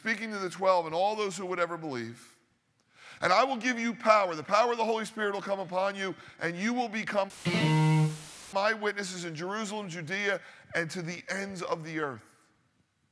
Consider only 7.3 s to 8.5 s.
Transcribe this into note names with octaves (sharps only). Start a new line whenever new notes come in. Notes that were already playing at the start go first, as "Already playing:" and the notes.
F3
A3
D#3